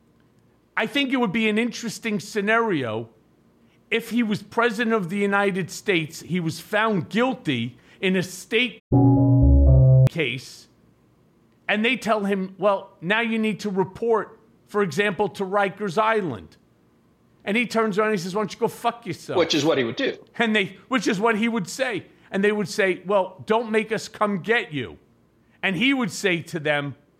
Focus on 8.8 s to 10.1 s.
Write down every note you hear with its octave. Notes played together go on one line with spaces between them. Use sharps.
B2 C#4
B2
C#2
C3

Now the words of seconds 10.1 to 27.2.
case, and they tell him, well, now you need to report, for example, to Rikers Island. And he turns around and he says, Why don't you go fuck yourself? Which is what he would do. And they which is what he would say. and they would say, Well, don't make us come get you. And he would say to them,